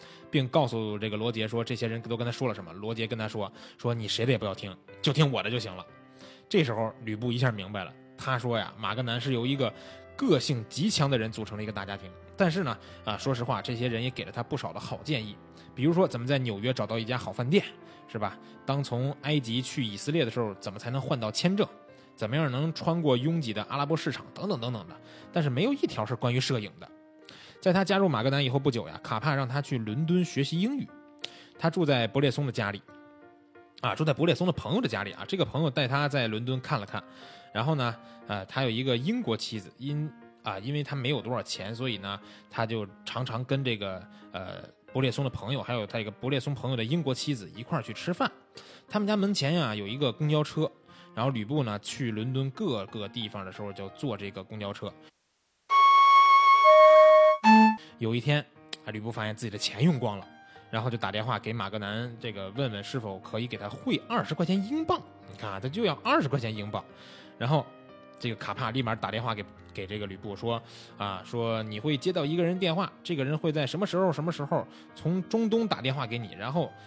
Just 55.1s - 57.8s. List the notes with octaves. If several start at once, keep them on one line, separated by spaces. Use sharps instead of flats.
C#6
D#5
A3 A5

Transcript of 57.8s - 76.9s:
有一天啊，吕布发现自己的钱用光了。然后就打电话给马格南，这个问问是否可以给他汇二十块钱英镑。你看啊，他就要二十块钱英镑。然后这个卡帕立马打电话给给这个吕布说啊，说你会接到一个人电话，这个人会在什么时候什么时候从中东打电话给你，然后